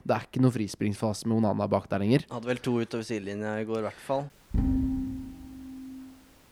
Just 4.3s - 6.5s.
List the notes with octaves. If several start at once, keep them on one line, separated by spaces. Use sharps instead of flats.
C4 D#4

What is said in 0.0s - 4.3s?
Det er ikke noe frispringsfase med Onana bak der lenger. Hadde vel to utover sidelinja i går, i hvert fall.